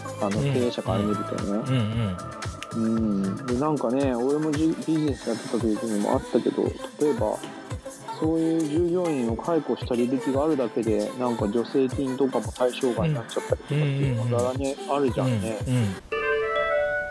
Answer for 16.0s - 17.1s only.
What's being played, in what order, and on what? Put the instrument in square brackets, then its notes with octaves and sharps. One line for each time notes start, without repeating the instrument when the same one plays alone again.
[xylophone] A4 [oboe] D5
[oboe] C5
D5
E5
[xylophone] D5
[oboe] F#5